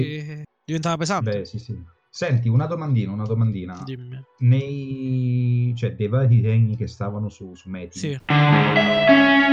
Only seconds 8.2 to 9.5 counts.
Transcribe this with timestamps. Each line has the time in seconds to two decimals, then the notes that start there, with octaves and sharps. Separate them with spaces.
8.30 D3
8.53 G#2
8.77 E5
9.09 C#4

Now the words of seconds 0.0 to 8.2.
perché diventava pesante Beh, sì, sì. Senti, una domandina, una domandina. dimmi Nei, cioè, dei vari regni che stavano su, su Metin, Sì.